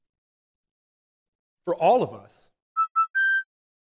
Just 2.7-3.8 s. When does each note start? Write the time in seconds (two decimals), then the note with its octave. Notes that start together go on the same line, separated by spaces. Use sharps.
2.77 E6
2.96 E6
3.15 G6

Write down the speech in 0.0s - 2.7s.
For all of us,